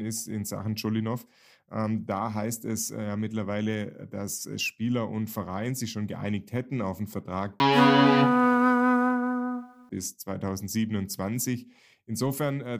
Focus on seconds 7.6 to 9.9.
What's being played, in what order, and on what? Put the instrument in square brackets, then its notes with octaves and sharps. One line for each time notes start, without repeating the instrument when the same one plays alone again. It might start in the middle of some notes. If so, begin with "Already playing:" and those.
Already playing: [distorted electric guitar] C#3
[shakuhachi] B3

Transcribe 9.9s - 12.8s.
bis 2027. Insofern äh,